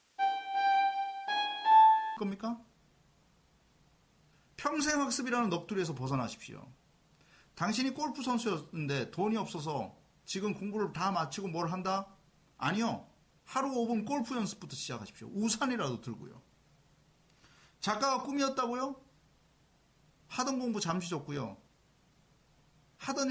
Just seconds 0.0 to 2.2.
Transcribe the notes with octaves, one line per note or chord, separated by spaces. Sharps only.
G5
G5
G#5
A5